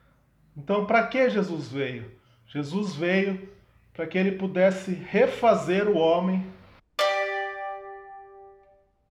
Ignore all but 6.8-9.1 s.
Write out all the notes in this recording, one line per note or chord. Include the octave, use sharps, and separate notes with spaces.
G4 D5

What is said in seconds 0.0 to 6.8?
Então, para que Jesus veio? Jesus veio para que ele pudesse refazer o homem